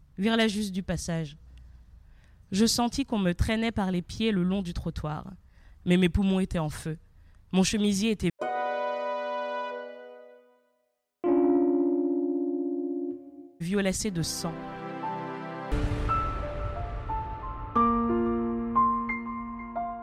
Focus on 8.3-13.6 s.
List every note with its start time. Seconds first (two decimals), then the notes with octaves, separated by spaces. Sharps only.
8.41 B3 G#4 B4 D5 D#5 F#5
11.24 C#4 D4 F4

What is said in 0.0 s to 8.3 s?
Vire-la juste du passage. Je sentis qu'on me traînait par les pieds le long du trottoir mais mes poumons étaient en feu. Mon chemisier était